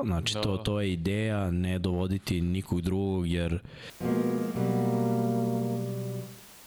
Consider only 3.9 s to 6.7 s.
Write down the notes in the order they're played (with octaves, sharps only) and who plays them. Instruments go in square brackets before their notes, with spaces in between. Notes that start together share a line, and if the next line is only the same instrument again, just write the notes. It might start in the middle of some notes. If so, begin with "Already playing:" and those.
[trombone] B2 [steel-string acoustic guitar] F3 G#3 A#3
[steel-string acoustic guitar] B2 F#3 G3 [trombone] A#3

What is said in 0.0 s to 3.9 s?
Znači Da. to, to je ideja, ne dovoditi nikog drugog, jer